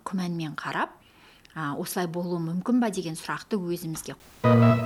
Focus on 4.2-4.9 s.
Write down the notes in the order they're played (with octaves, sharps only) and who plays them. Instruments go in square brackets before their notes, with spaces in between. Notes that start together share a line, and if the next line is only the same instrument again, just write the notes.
[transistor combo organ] A#2 B4 D#5
E5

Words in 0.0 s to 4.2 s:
күмәнмен қарап а, осылай болуы мүмкін ба деген сұрақты өзімізге